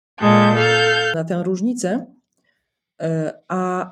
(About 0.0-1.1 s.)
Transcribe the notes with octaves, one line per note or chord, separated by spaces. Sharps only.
A#2 G#3 A4 G6
A4 F5 G6